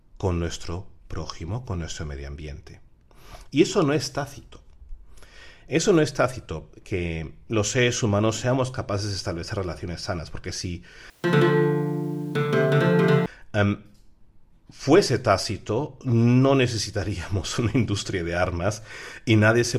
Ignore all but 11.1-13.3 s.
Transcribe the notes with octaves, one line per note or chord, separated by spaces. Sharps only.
F3
D3
F3
D3
C3
D3
F3
C3
D3